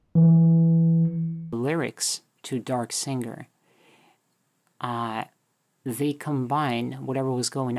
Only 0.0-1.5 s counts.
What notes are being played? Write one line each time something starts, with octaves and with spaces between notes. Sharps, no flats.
E3